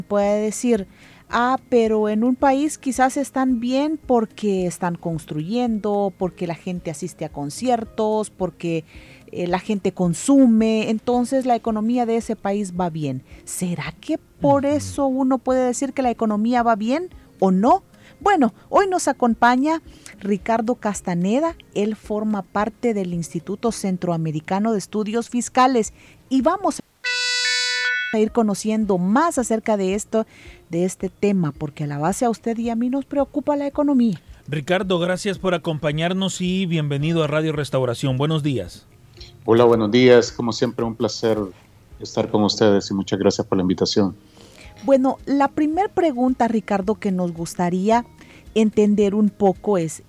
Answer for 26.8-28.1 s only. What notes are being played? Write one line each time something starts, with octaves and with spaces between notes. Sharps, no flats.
B4 B6 E7
A6 C#7
F#6